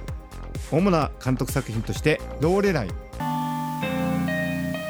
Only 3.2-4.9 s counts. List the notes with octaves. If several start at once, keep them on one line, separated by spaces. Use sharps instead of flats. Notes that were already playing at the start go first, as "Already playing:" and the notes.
Already playing: D#3 B3 D4
F2 D3 G#3 C4 C5
D#5
D#5